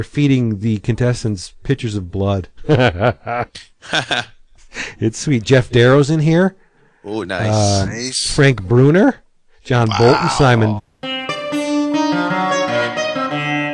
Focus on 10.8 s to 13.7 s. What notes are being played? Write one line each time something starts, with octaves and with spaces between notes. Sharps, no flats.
C4
D5
D4
D#4
F3
F#3
C#5
A#2
D#5
C4
D3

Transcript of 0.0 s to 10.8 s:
feeding the contestants pictures of blood. it's sweet. Geof Darrow's in here. Oh, nice. Uh, Nice. Frank Brunner, John Bolton, Simon